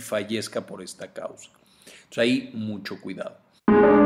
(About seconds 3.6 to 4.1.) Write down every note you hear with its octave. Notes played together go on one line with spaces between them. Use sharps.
G#3
D4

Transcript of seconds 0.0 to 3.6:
fallezca por esta causa. Entonces ahí mucho cuidado.